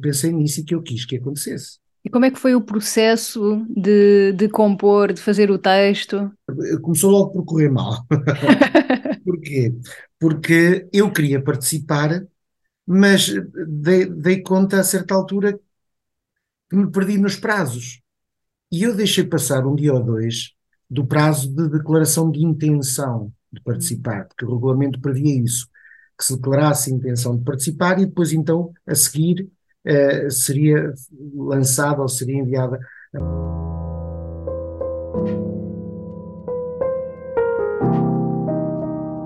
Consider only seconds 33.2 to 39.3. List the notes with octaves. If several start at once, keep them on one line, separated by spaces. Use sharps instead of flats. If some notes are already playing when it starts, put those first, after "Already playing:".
Already playing: E2 C#3 E3 C5
C5
C5
G#2 F3 A3 B4
B4
C5
A#4
G#4
C3 E3 G3 A#3 G4
D#4
D#4